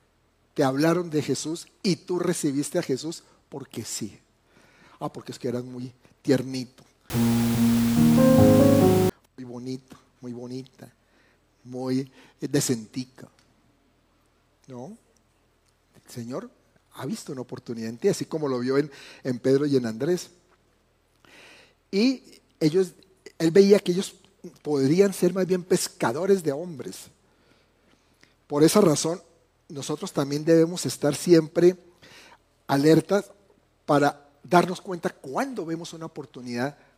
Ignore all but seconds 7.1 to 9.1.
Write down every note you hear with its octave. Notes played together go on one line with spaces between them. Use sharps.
A#2 A#3
A#2 A#3
D#3 A#3
C4
G#2 C4
C#4
F#3